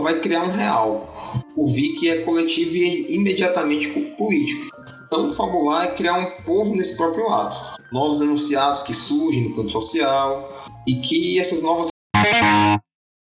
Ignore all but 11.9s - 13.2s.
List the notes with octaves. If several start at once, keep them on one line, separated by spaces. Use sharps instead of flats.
G#2
G#3
A#3
G#2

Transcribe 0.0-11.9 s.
vai criar um real, o que é coletivo e imediatamente político. Então fabular é criar um povo nesse próprio ato. Novos enunciados que surgem no campo social e que essas novas